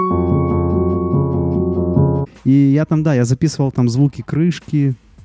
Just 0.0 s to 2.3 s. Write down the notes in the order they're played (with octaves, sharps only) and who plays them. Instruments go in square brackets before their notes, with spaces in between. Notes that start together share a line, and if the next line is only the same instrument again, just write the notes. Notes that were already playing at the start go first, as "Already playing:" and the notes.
Already playing: [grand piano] F#3 C#6
F2
C#3
F2
F#3
F2
C#3
F2
F#3
F2
C#3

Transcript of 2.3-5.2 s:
И я там, да, я записывал там звуки крышки,